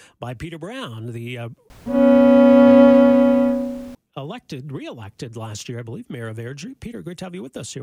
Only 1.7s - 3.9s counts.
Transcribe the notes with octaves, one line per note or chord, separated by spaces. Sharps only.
B3 C#4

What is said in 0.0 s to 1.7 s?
by Peter Brown, the uh,